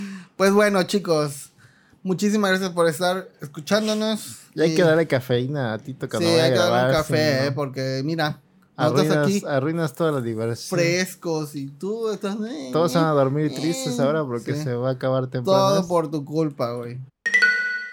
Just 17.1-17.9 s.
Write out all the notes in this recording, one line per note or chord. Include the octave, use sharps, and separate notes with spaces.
A#6
B6
F#6